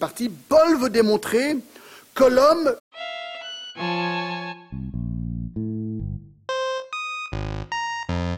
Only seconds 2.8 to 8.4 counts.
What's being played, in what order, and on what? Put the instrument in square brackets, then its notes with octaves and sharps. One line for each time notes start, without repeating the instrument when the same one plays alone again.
[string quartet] E5 F5
F#6
[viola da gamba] F3 [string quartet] C#5 G#5 A5
[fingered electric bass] C2
A#1
A2
G1
[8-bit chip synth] C5
D#6
G#1
A#5
F2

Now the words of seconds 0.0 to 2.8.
partie, Paul veut démontrer que l'homme